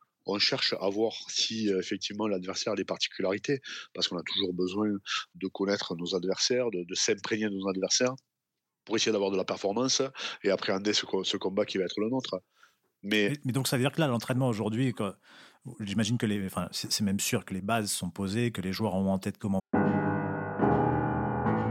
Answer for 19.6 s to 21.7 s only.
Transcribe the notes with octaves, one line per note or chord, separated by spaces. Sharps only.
G#1 G2 E3 G#3
E1 D#2 C#3 E3 G#3
A1 A2 E3